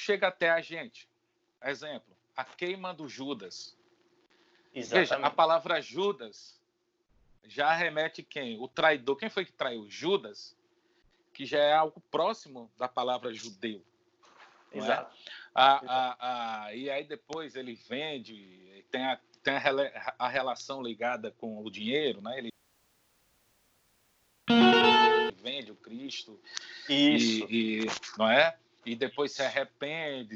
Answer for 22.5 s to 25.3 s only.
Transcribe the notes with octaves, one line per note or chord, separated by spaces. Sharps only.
A#3
F#4
A#4
A4